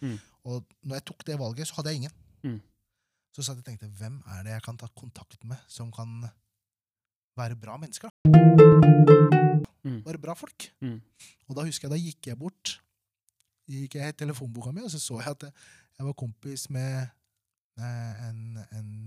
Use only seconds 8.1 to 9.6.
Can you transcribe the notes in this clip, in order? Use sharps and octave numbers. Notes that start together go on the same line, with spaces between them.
D#3
E3 F4
D#3 A4 C5
D#3
D3 F4
A4 C5
F#4